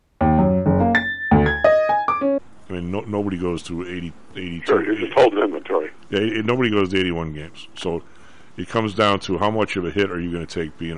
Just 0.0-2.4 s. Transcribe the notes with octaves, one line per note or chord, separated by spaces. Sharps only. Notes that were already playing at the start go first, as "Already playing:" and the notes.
D#2
F#2
F#1
A#3
A6
D2
G#6
D#5
G#5
D6
C#4